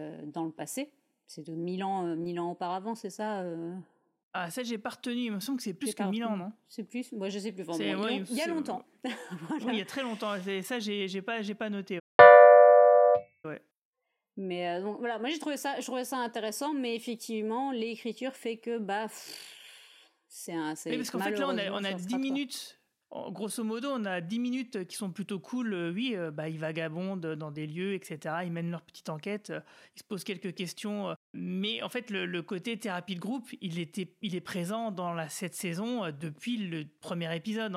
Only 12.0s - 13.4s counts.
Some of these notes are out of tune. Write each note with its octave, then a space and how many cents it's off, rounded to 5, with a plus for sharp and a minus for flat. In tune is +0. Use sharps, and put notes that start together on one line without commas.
B4 +0 D5 +0 F5 +20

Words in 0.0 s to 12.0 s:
euh, dans le passé. C'est de 1000 ans, euh, 1000 ans auparavant, c'est ça Ah, ça, j'ai pas retenu. Il me semble que c'est plus que pas 1000 ans, non? C'est plus Moi, je sais plus. Enfin, C'est- bon, ouais, il y a longtemps. Oui, il y a très longtemps. Ça, j'ai pas, pas noté,